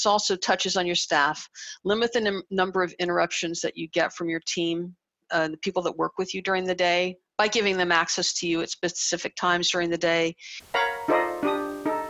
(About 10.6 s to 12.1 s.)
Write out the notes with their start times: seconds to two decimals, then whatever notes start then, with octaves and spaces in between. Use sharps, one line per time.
10.74 A#4 C#5 F5 F#5 A#5 B5
11.08 D#4 F4 A4 C5 D5 D#5
11.43 D4 G4 D#6
11.86 D#4 A4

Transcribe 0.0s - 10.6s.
also touches on your staff. Limit the num- number of interruptions that you get from your team, uh, the people that work with you during the day, by giving them access to you at specific times during the day,